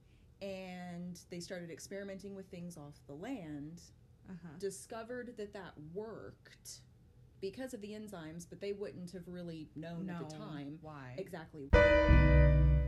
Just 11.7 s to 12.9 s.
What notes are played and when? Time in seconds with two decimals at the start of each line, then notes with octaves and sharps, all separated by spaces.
11.73 D#4 E4 B4 D5
12.09 B1 D3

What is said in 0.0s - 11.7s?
and they started experimenting with things off the land uh-huh. discovered that that worked because of the enzymes, but they wouldn't have really known at the time why exactly